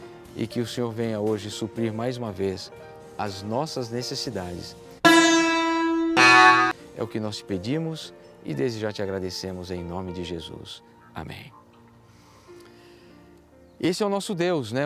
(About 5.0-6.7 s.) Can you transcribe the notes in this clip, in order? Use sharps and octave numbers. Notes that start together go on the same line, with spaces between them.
E4
B2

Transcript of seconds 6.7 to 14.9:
É o que nós te pedimos e desde já te agradecemos em nome de Jesus. Amém. Esse é o nosso Deus, né?